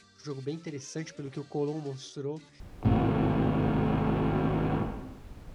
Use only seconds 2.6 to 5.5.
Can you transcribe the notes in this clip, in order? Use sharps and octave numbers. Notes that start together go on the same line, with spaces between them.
G#1 A2 C3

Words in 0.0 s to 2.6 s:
Jogo bem interessante pelo que o Colom mostrou